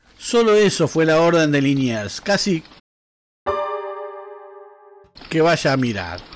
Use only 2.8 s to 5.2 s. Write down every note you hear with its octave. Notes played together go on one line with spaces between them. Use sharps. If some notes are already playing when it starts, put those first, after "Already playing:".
G4 G#4 D5 A#5 C6 D6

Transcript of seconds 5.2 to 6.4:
que vaya a mirar.